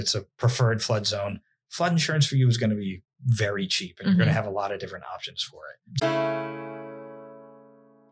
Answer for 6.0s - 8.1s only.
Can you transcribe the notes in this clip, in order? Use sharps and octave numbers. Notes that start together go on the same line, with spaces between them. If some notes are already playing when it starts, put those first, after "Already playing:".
C#3 A3 C#4 E4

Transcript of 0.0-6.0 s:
It's a preferred flood zone. Flood insurance for you is going to be very cheap and you're going to have a lot of different options for it.